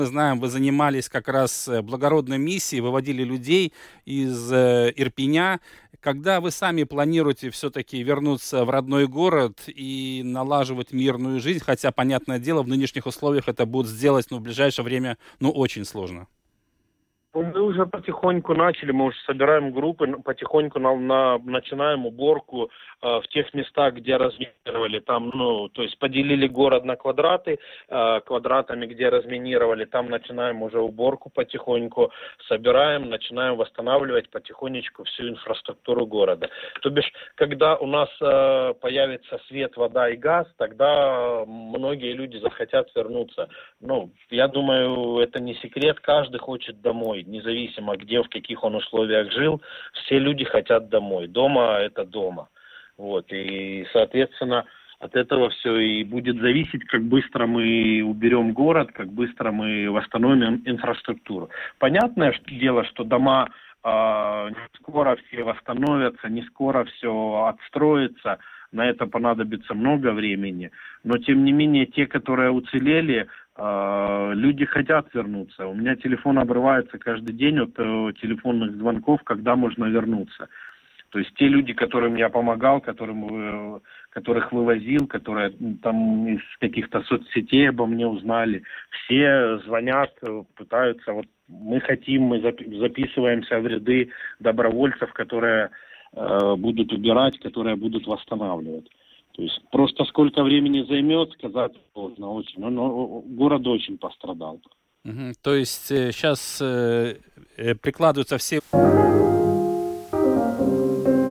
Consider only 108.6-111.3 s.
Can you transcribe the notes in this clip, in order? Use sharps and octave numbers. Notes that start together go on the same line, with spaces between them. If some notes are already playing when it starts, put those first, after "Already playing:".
G#1 G2 D#3 C#4 F4
D#4 G4
F4 G#4
D#4 G4
F4 G#4
D#4 G4
C4 D#4
A#3 C#4
C#2 C#3 G3 C4
C4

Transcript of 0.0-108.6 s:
знаем, вы занимались как раз э, благородной миссией, выводили людей из э, Ирпеня. Когда вы сами планируете все-таки вернуться в родной город и налаживать мирную жизнь, хотя, понятное дело, в нынешних условиях это будет сделать ну, в ближайшее время ну, очень сложно. Ну, Мы уже потихоньку начали, мы уже собираем группы, потихоньку на, на- начинаем уборку в тех местах, где разминировали. Там, ну, то есть поделили город на квадраты, э, квадратами, где разминировали, там начинаем уже уборку потихоньку, собираем, начинаем восстанавливать потихонечку всю инфраструктуру города. То бишь, когда у нас э, появится свет, вода и газ, тогда многие люди захотят вернуться. Ну, я думаю, это не секрет, каждый хочет домой, независимо где, в каких он условиях жил, все люди хотят домой. Дома это дома. Вот, и, соответственно, от этого все и будет зависеть, как быстро мы уберем город, как быстро мы восстановим инфраструктуру. Понятное дело, что дома а, не скоро все восстановятся, не скоро все отстроится, на это понадобится много времени, но тем не менее те, которые уцелели, а, люди хотят вернуться. У меня телефон обрывается каждый день от э, телефонных звонков, когда можно вернуться. То есть те люди, которым я помогал, которым, э, которых вывозил, которые там из каких-то соцсетей обо мне узнали, все звонят, э, пытаются, вот мы хотим, мы запи- записываемся в ряды добровольцев, которые э, будут убирать, которые будут восстанавливать. То есть просто сколько времени займет, сказать сложно очень. Но, но город очень пострадал. То есть сейчас прикладываются все